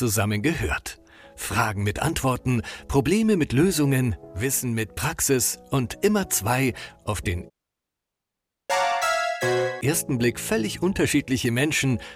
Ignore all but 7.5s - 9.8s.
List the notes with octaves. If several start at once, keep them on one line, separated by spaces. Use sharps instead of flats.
C#5 F5 F#5 A5 A#5 D6
E5 F5 E6 F6 G#6 B6
B2 F#4 C5 G#6 B6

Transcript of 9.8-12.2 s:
ersten Blick völlig unterschiedliche Menschen,